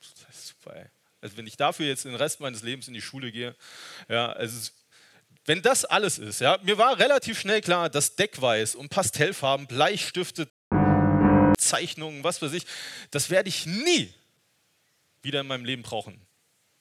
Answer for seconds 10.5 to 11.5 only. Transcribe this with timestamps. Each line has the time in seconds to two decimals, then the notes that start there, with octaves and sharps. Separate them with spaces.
10.72 G#1 G2 D3
11.21 G#1 G2 D3